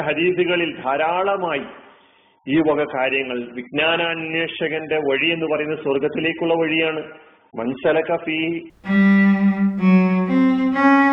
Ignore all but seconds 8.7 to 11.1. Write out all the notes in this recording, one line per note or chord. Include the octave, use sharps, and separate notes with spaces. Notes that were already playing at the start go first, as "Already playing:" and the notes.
G3
F#3
C4
C#4